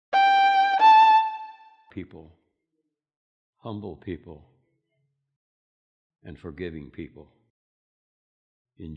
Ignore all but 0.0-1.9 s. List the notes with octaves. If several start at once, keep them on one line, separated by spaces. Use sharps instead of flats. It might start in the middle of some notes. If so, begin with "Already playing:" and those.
G5
A5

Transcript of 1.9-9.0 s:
people, humble people, and forgiving people. In